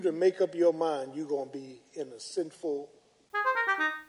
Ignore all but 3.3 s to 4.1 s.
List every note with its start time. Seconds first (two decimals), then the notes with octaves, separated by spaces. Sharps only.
3.34 G#4
3.45 C5
3.56 A#4
3.67 G4
3.79 D#4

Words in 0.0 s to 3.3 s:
to make up your mind you're going to be in a sinful